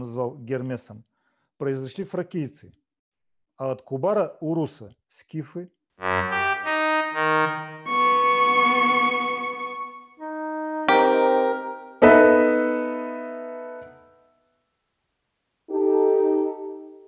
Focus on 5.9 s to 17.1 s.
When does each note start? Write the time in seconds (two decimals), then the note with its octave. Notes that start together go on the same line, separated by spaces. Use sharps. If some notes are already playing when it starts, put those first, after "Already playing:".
6.00 F#2
6.31 G4
6.65 D#4
7.14 D#3
7.88 B3 C#6
10.20 D#4
10.88 C4 G4 A#4
12.02 B3 D#4 A4 B4 E5
15.70 D#4 G4 A4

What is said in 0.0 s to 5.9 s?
назвал Гермесом, произошли фракийцы, а от Кубара– уруса, скифы